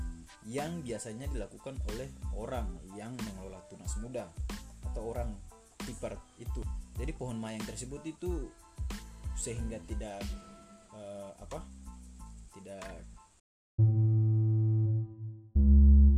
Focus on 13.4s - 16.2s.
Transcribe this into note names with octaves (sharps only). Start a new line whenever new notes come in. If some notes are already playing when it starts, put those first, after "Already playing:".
A2
C#2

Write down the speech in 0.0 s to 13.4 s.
yang biasanya dilakukan oleh orang yang mengelola tunas muda atau orang tipar itu. Jadi pohon mayang tersebut itu sehingga tidak uh, apa tidak